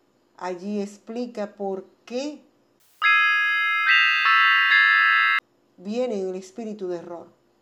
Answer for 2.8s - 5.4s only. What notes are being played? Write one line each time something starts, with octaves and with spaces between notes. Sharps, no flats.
D#6 E6 G#6 C7 D#7
G6 A#6 B6 E7 F7
C#6 E6 A6
G#6 A6 C7